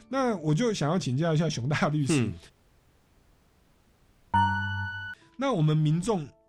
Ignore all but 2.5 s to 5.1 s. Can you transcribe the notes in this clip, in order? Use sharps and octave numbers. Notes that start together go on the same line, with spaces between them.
G2 A5 A#5 F#6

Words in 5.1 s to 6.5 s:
那我们民众